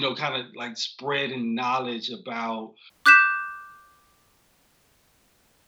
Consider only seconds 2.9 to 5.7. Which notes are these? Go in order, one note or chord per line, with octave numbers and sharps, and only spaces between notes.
D6 F#6 G6 B6 E7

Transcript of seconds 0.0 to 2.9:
know, kind of like spreading knowledge about